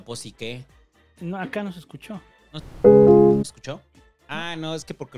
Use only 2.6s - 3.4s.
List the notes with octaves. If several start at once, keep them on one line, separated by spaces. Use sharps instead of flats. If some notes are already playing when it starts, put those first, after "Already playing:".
C#3 G#3 G#4 B4
F4 G#4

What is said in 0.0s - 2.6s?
oposique. No, acá no se escuchó. ¿No